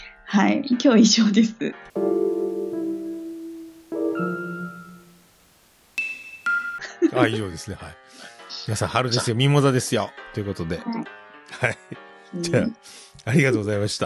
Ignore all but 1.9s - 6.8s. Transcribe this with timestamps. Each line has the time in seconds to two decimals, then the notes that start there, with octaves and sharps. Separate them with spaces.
1.96 G3 E4 F4 G4 A4 D5
2.73 E4
3.92 E4 G#4 A#4 D5
4.15 F3 E6 F6
5.98 E7
6.46 F6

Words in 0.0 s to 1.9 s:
はい。今日以上です。